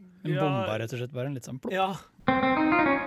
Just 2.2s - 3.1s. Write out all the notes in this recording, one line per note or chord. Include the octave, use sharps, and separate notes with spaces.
C4
C4
D#4
F4
D#4
C#4